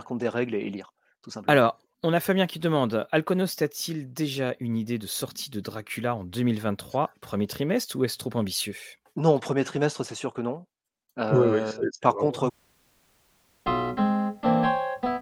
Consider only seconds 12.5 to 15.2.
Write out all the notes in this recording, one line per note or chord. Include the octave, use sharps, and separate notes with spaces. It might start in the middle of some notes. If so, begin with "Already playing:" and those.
B1 F4 E5 C6 D#6
G#3 C4
E3 A#3 C4 D4
C5 C#5 G5 G#5
B3 E4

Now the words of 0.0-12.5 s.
compte des règles et, lire, tout simplement. Alors, on a Fabien qui demande Alconost a-t-il déjà une idée de sortie de Dracula en 2023, premier trimestre, ou est-ce trop ambitieux? Non, premier trimestre, c'est sûr que non. Euh, par contre,